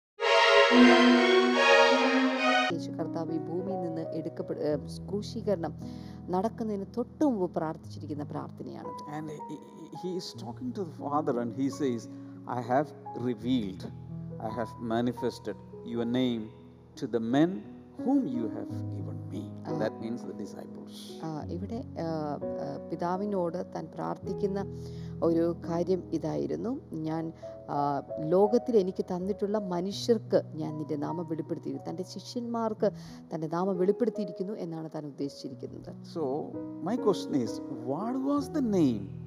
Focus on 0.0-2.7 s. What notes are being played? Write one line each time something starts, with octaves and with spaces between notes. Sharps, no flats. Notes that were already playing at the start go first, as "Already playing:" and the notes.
G#4 A#4 C#5 E5 A#5 C6
B3 F4 A#4 E5 C6 G6
F#4 C#6
A#4 C#5 D#5 G#5 A#5
C4
D#5 F#5